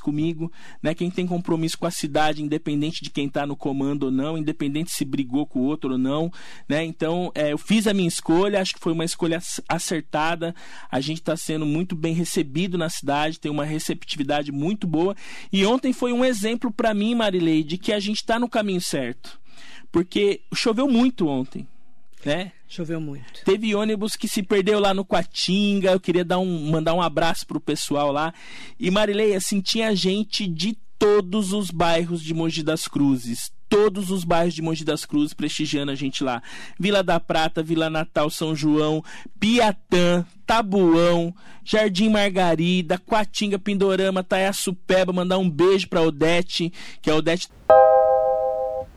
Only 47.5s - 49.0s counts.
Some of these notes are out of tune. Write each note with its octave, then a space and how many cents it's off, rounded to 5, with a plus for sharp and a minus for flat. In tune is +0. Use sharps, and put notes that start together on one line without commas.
C5 -10 D#5 +35 G5 +30